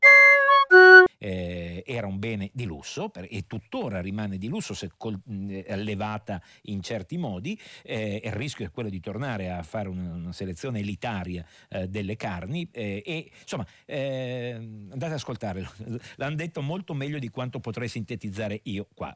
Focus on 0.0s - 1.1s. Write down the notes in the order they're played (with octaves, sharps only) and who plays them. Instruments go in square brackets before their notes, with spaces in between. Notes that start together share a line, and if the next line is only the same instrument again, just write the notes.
[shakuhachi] C#5 [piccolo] C7
[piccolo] C#6
[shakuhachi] F#4 [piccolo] F#6